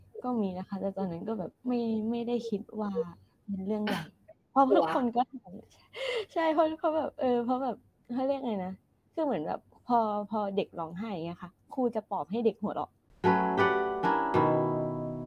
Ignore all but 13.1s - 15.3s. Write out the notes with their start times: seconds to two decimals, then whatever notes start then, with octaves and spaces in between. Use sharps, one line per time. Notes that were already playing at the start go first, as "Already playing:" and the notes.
13.24 F#3 A3 C#4 B4
13.57 G4 B4 D5 F#5
14.03 C#4 D4 E4 A#4
14.34 B2 D#3 E4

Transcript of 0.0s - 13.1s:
ก็มีนะคะ แต่ตอนนั้นก็แบบไม่ไม่ได้คิดว่าเป็นเรื่องใหญ่เพราะทุกคนก็ทำใช่เพราะเขาแบบเออเพราะแบบเขาเรียกไงนะคือเหมือนแบบพอพอเด็กร้องไห้เงี้ยค่ะครูจะปลอบให้เด็กหัวเราะ